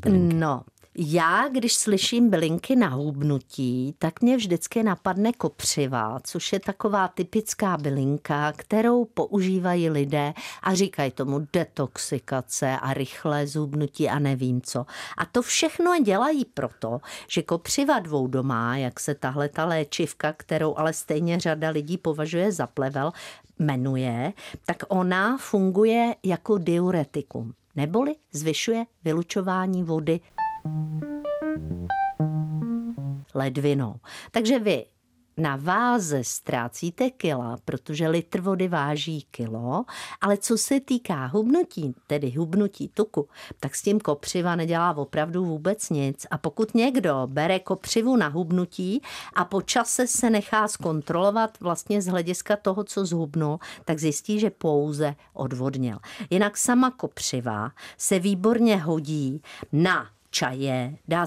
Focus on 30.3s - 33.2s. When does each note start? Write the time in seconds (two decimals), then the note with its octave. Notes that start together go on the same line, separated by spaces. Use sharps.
30.38 A5
30.65 D#3
31.02 D4
31.25 D5
31.42 D#4
31.56 D#2
31.71 F2
31.90 G5
32.20 D#3
32.62 A#3
32.98 C#3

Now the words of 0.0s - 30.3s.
bylinky? No, já, když slyším bylinky na hubnutí, tak mě vždycky napadne kopřiva, což je taková typická bylinka, kterou používají lidé a říkají tomu detoxikace a rychlé zhubnutí a nevím co. A to všechno dělají proto, že kopřiva dvoudomá, jak se tahle ta léčivka, kterou ale stejně řada lidí považuje za plevel, jmenuje, tak ona funguje jako diuretikum neboli zvyšuje vylučování vody